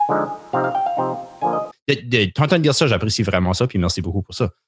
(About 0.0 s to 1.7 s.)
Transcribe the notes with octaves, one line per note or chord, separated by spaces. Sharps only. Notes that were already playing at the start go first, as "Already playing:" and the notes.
Already playing: G#5
D3 F3 G#3 D#4
C3 F3 C4 D#4 F5
F5
G5
F5
C3 F3 C4 D#4
D3 F3 A#3 G#5
D#5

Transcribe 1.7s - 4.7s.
de, de dire ça, j'apprécie vraiment ça, puis merci beaucoup pour ça.